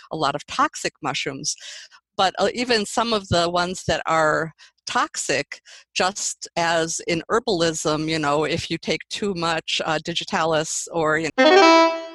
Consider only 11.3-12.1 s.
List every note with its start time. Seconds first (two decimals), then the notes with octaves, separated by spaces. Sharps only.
11.39 C4
11.45 D#4
11.50 F#4
11.56 G4
11.62 E4